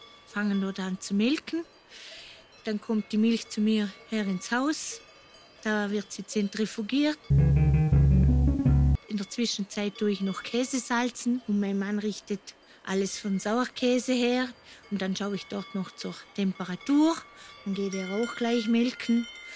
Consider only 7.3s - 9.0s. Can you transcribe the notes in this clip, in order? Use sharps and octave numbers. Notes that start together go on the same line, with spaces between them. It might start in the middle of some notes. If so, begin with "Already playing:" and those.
Already playing: C#2 C#3
E3
D#3
D#3
C#2 C#3 E3
F#3
B3
C#4
C#4
C#2 C#3 B3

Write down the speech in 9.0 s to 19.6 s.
In der Zwischenzeit tue ich noch Käse salzen und mein Mann richtet alles von Sauerkäse her. Und dann schaue ich dort noch zur Temperatur. Dann geht er auch gleich melken.